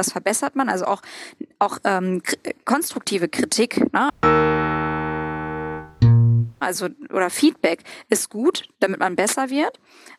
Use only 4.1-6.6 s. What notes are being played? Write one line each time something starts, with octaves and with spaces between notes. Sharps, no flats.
D#2 A#4 E6
A#2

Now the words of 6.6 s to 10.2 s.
also oder Feedback ist gut, damit man besser wird.